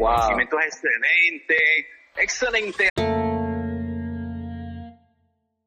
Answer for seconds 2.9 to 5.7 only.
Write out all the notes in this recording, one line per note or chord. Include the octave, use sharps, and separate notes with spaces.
F2 C#3 A3 A#3